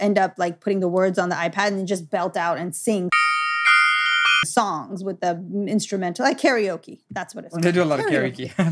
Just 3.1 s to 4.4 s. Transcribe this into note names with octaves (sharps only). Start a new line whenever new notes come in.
D#6 F6 A#6 C#7 D7
D#6 F6 F#6 C7 D7
G7
D6 F#6 D#7 G7